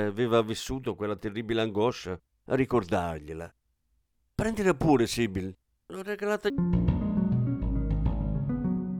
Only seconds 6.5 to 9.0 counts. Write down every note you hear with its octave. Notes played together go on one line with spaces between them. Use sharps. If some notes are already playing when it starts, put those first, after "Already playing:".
Already playing: C#4
F3
A#1
A#1
G#3
F#3
B2
C#4
G#1
D#3
G#1
G#1
C#3
C#3
B3
F#3